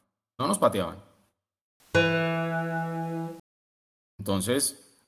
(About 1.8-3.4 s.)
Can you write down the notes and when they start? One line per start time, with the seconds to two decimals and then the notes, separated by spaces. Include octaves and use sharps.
1.95 E3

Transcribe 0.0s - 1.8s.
No nos pateaban.